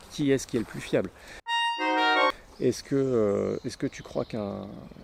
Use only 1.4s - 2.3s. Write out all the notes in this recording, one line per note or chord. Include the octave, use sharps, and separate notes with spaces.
A#5
D#4 F#4 C5
A#4
D4 C5 C#6